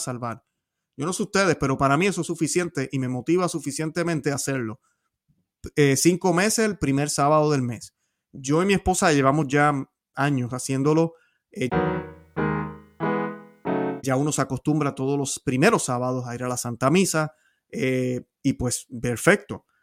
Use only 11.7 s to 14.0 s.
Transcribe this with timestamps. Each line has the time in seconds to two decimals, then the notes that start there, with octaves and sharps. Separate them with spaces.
11.71 E2 D#3 F#3 B3
12.36 D#2 D#3 G#3
13.00 E3 G#3 B3
13.65 C#3 F#3 A3 D#4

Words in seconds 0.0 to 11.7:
salvar. Yo no sé ustedes, pero para mí eso es suficiente y me motiva suficientemente a hacerlo. Eh, cinco meses el primer sábado del mes. Yo y mi esposa llevamos ya años haciéndolo. Eh,